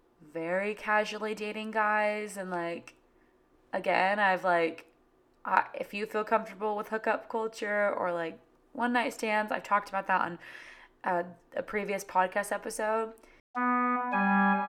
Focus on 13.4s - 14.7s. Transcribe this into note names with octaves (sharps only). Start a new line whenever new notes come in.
B3
G3 G#5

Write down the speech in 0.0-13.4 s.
very casually dating guys, and like, again, I've like, I, if you feel comfortable with hookup culture or like one night stands, I've talked about that on uh, a previous podcast episode.